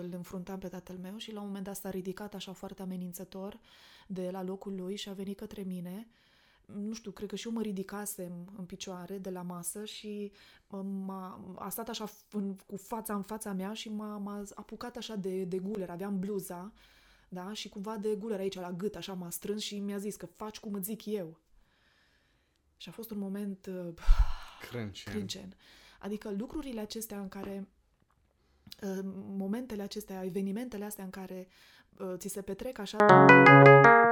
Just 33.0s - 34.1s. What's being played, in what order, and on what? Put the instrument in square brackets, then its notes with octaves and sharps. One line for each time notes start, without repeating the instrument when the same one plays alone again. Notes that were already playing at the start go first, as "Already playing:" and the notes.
Already playing: [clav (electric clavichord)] G#3
[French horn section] C#3 [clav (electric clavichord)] F#3
[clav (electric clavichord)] B4
[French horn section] C#3 [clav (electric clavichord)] G#4
[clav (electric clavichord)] G#4
A#3